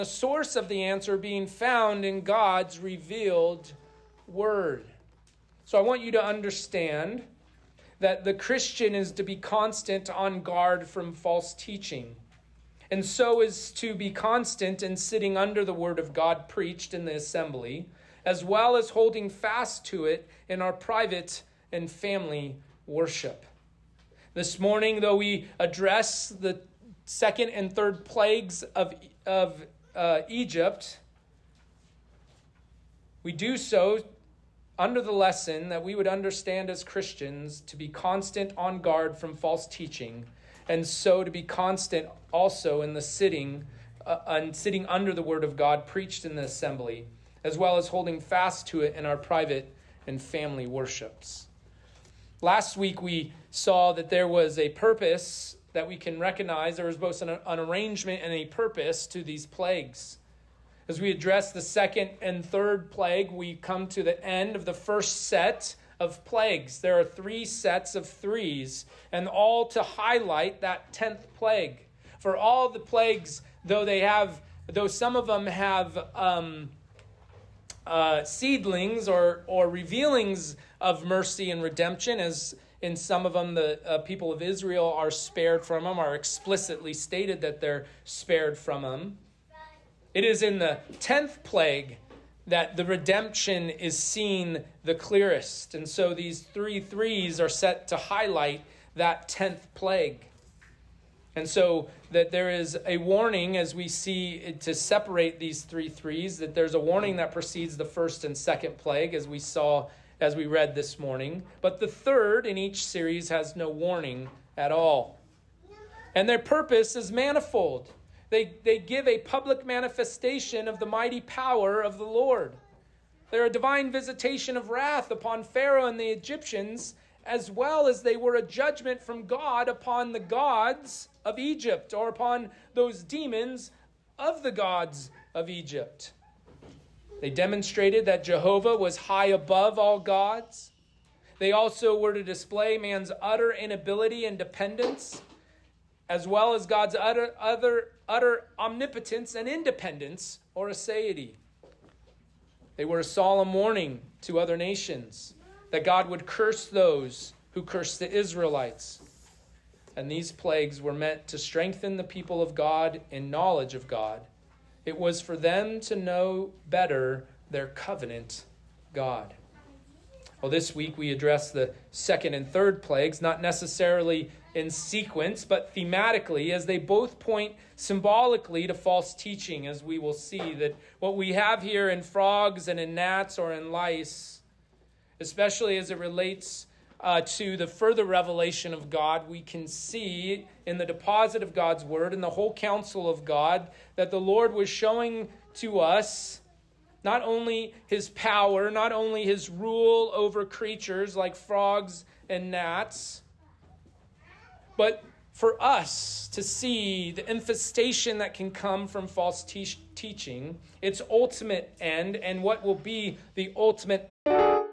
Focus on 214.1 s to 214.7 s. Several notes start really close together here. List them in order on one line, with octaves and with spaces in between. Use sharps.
D4 F#4 A4 G#4